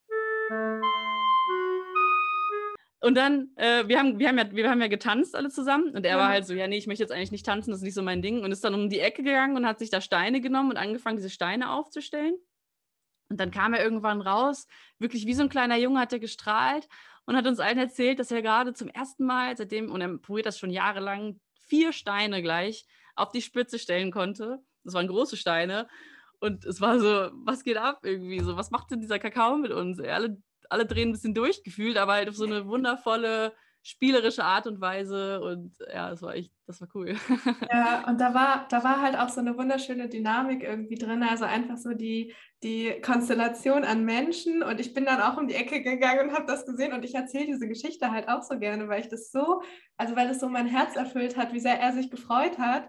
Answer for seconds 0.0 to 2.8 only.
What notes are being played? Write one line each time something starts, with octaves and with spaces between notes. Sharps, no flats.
A4
A3
C6
F#4
D#6
G#4